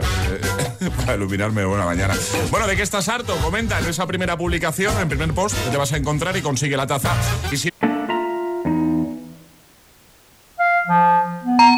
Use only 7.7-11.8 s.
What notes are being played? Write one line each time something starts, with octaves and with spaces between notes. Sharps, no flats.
A3 A#3 D4 A4
F4 E5 A#5
E2 D#4
F5
F3
B3
A#5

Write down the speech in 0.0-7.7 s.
eh, para iluminarme de buena mañana. Bueno, ¿de qué estás harto? Comenta en esa primera publicación, en primer post, que te vas a encontrar y consigue la taza. Y si